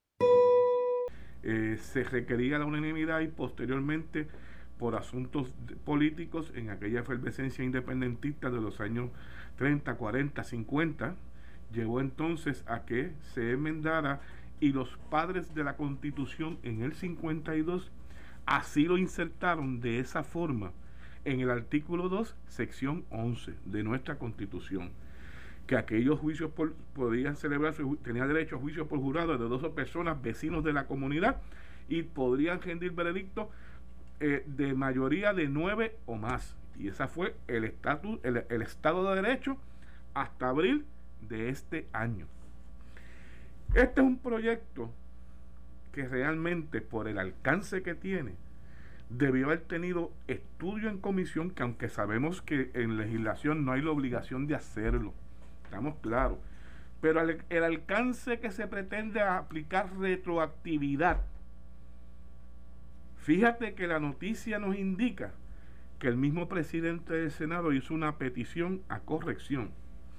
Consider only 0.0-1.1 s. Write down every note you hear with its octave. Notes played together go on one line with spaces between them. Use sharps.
B4